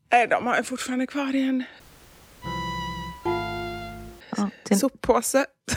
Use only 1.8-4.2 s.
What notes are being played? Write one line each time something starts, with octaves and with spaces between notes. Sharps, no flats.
C2 E3 F3 B5
G#1 A3 F4 F5 F#5 A5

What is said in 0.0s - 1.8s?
Nej, de har jag fortfarande kvar i en